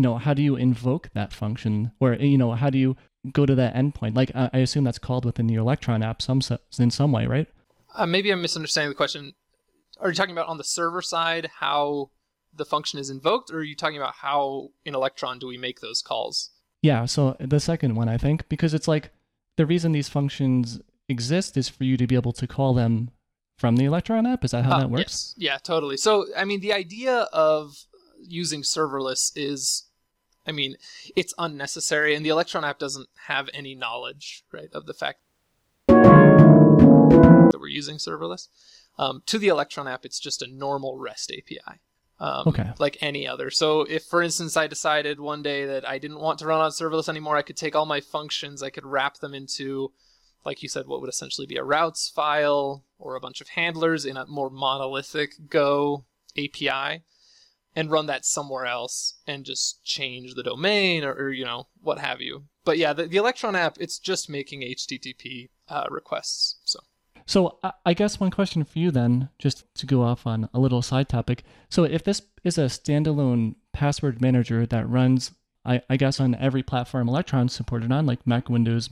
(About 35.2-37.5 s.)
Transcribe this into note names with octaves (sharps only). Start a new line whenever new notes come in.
A#3 D#4 F4 F#4 C#5
D3 D#3 F#3 G#3 F4 C#5
D3 D#3 A3 E4
A#3 B3 C#4
E4 F4 B4
E3 F3 A#3 C4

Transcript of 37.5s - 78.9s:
that we're using serverless. Um, to the Electron app, it's just a normal REST API. Um, Okay. Like any other. So, if, for instance, I decided one day that I didn't want to run on serverless anymore, I could take all my functions, I could wrap them into, like you said, what would essentially be a routes file or a bunch of handlers in a more monolithic Go API and run that somewhere else and just change the domain or, or you know what have you but yeah the, the electron app it's just making http uh, requests so So I- I guess one question for you then, just to go off on a little side topic. So if this is a standalone password manager that runs, I, I guess, on every platform Electron supported on, like Mac, Windows,